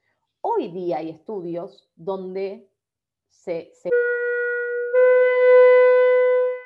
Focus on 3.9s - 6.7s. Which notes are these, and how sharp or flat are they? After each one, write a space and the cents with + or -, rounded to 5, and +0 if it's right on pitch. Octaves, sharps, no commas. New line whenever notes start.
B4 -40
B4 +25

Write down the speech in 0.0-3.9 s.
Hoy día hay estudios donde se,